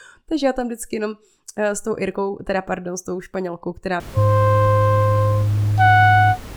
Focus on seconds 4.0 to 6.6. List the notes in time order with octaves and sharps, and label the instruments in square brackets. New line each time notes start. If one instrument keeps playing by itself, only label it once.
[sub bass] G#2 [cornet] C5
[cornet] F#5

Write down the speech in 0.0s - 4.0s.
Takže já tam vždycky jenom uh, s tou Irkou, teda pardon, s tou Španělkou, která